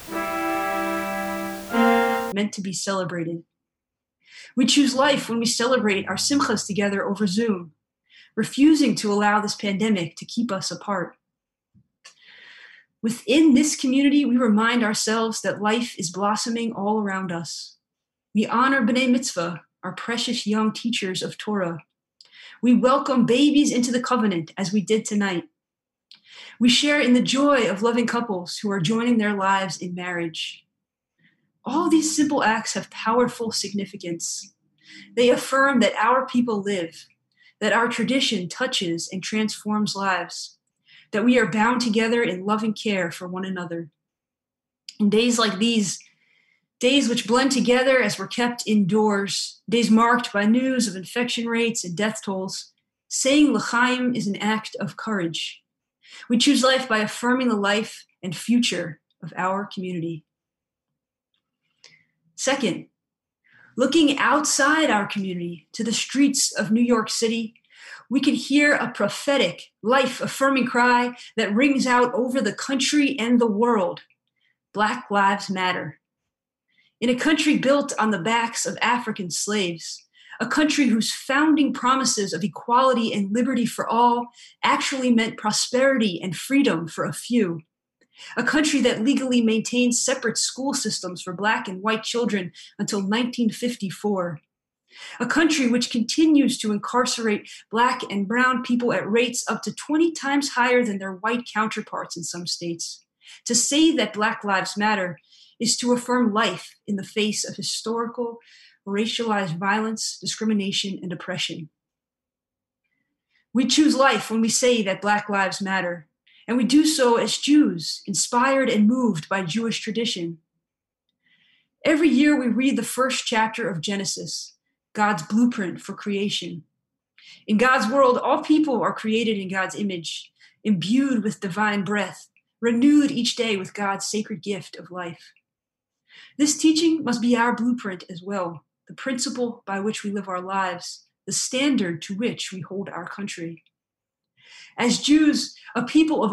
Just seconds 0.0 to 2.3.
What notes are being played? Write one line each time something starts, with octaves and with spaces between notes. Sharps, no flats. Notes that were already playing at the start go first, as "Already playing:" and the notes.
G3 E4
A#3 C4 F5